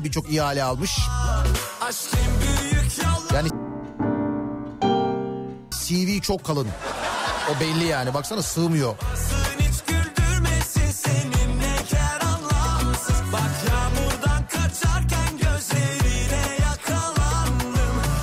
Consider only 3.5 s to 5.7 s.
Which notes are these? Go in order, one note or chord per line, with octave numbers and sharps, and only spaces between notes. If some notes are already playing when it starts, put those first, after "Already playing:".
Already playing: C2 A#2 A3 D4
C2 A#2 A3 D4
C3 G3 A#3 G5